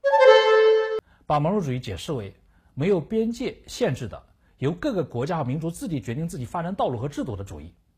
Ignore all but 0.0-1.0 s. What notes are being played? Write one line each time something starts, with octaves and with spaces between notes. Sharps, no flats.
C#5
A5
C5
A4